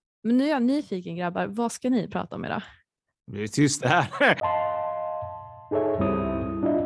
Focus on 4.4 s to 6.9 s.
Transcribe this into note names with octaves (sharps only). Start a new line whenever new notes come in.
D#5 F5 A5 C6
D#4 G#4 A4 C#5 E5
C#2 G2 G3 C4 E4 D#6
D4 E4 F4 D#5 E5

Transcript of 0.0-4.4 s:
Men nu är jag nyfiken grabbar, vad ska ni prata om idag? Det är tyst här.